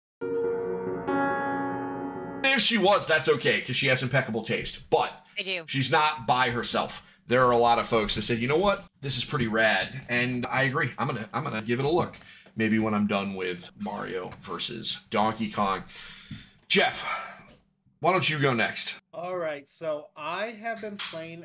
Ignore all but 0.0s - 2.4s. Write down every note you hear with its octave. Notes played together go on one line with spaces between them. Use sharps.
B2 A#4
B1
F#3
B1
B2 C#4
B1
F#3
B1
B2
B1